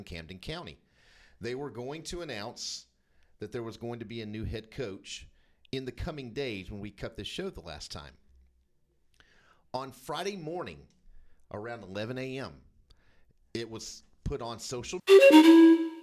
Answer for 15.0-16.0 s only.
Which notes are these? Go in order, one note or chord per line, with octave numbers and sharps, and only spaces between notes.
G4
C#5
D#4
E4